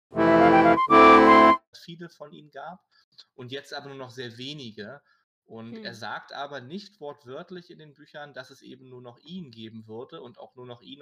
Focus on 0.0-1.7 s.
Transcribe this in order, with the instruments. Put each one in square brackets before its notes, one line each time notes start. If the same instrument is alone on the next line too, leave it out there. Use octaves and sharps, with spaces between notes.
[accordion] F2 C3 E3 A3 E4
[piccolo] E5
F5
G5
F5
C6
[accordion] D2 D3 A3 C4 E4 [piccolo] D6
[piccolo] C6